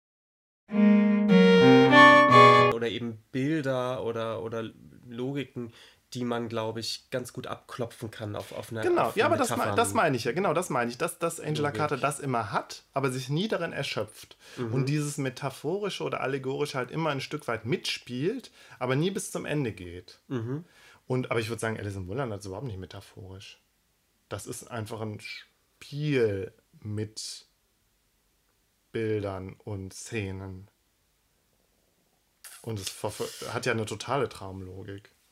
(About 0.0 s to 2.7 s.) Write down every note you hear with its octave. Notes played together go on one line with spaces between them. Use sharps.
G#3 A#3
F#3 A#4
C3
D4 D5 C#6
B2 G#4 D5 C#6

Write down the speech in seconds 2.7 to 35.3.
oder eben Bilder oder, oder Logiken, die man, glaube ich, ganz gut abklopfen kann auf, auf eine Genau, auf ja, aber das, das meine ich ja, genau, das meine ich, dass, dass Angela Logik. Carter das immer hat, aber sich nie darin erschöpft. Mhm. Und dieses metaphorische oder allegorische halt immer ein Stück weit mitspielt, aber nie bis zum Ende geht. Mhm. Und, aber ich würde sagen, Alice in Wunderland ist überhaupt nicht metaphorisch. Das ist einfach ein Spiel mit Bildern und Szenen. Und es hat ja eine totale Traumlogik.